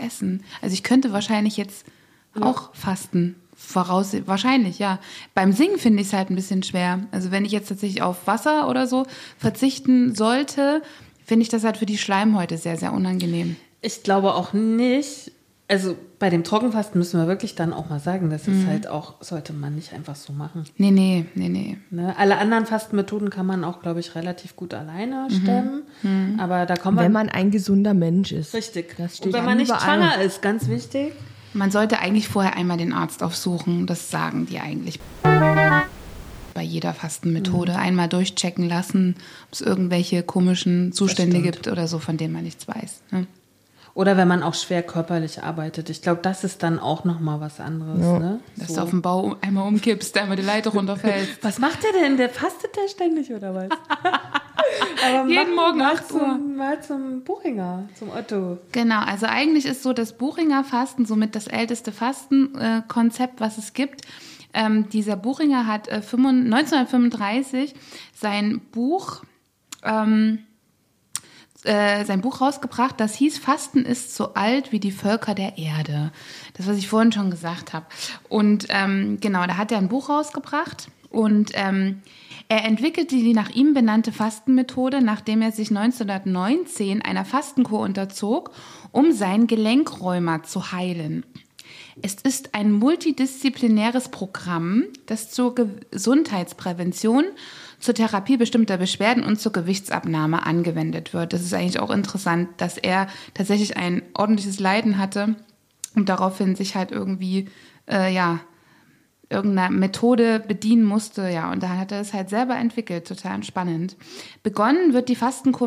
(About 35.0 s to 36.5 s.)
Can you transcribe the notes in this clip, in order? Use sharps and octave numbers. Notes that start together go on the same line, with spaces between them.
D#3 F#4 A4
D#4 G4
D#4 G4
D4 F#4